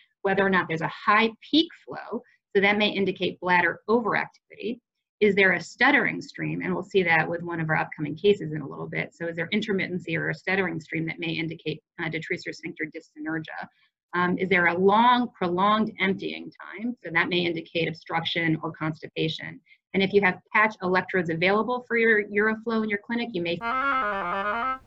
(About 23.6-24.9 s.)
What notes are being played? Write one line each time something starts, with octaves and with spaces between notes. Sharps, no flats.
A#3
C4
C#4
C4
G#3
G3
F3
G3
G#3
A#3
C4